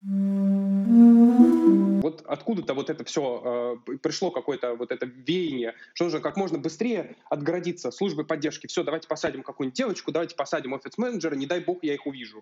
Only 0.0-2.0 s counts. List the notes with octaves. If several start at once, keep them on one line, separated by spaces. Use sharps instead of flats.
G3
A#3
B3
E4
E4
G3